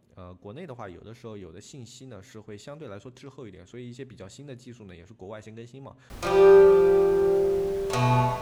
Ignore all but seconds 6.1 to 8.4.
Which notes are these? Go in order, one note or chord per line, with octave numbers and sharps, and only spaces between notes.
F3 G3 G4
B2 A3